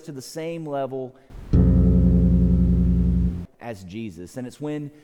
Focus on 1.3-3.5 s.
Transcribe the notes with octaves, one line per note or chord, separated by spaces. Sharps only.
B1 F2